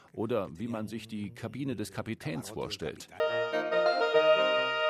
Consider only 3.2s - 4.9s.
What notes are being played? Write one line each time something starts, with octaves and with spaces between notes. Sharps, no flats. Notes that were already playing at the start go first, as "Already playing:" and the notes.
Already playing: A#4 D#5
A#2
F3 A#3 D#4
F3 A#4 D#5
C5 F5
C4 D#4
A#4 D#5
D#3 A#4 D#5
G3 C4 D#4
C3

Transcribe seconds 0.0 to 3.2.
Oder wie man sich die Kabine des Kapitäns vorstellt.